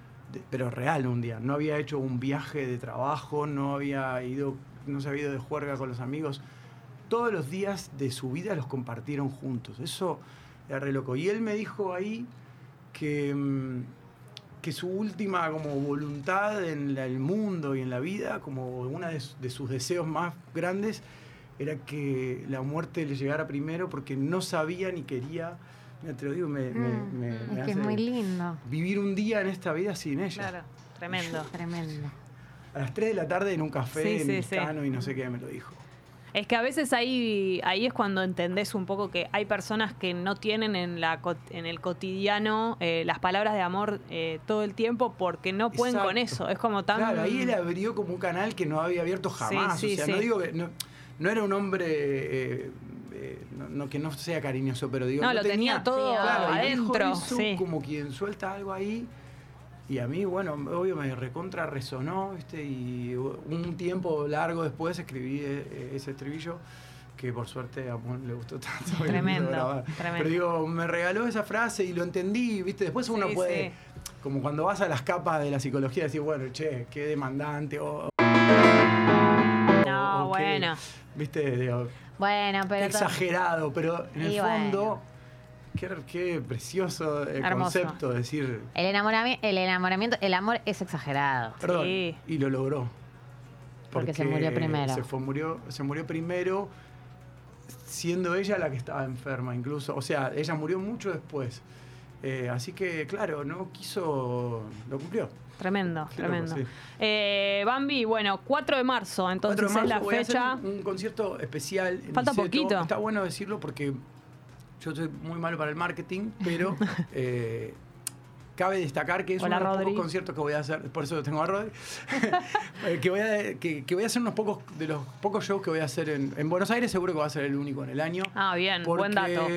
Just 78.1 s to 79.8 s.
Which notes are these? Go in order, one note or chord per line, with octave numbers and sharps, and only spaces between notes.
A#2 E4
E4
F3 A3 D#4
F4
E4
A2 F4
E3 G#3 B3
A2
E3 G3